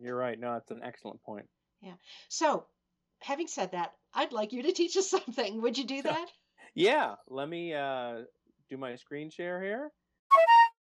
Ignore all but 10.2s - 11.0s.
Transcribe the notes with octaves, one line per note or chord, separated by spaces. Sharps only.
C#6
E5
A#5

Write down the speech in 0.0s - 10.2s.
you're right. No, it's an excellent point. Yeah. So having said that, I'd like you to teach us something. Would you do that? yeah, let me uh, do my screen share here